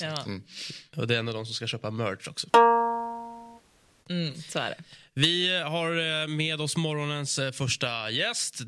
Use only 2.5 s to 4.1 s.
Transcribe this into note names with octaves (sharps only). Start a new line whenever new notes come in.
A#3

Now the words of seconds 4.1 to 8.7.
mm, så är det. Vi har eh, med oss morgonens eh, första gäst.